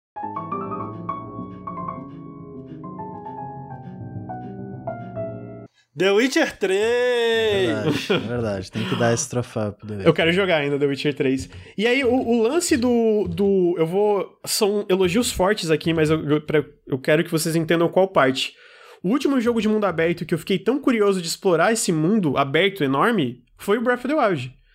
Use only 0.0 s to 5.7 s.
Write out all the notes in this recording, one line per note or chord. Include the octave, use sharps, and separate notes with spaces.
G#5
G#2 A5
E3 C#6
G3 D6
E6
A#1
D#6
A2 C#6
F3
A#1 C#6
A#1
F#2
D3
F3 C#6
C6
G1
C#6
C#3
E3
G#3
E2
C3
D#3
F#3 C6
E2 A5
E2 G#5
C3 A5
F#1 G#5
F#1
B2 G5
F#3
B1
B1
B2 F#5
G3
C2
C2
A#2 F5
F#3
A#1 E5
A#1